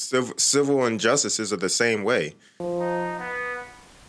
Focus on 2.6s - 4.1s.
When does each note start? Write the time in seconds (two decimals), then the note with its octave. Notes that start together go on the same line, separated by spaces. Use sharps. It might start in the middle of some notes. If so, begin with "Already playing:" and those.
Already playing: F3
2.80 D#4
3.19 B3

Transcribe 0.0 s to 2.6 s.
civil, civil injustices are the same way.